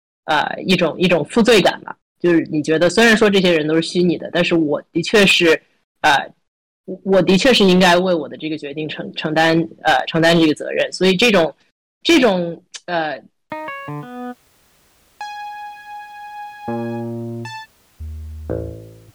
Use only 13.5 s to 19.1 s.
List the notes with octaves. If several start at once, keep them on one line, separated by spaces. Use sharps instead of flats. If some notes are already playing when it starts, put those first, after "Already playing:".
D#4
C#5
D3
B3
G#5
A#2
A5
D#2
A1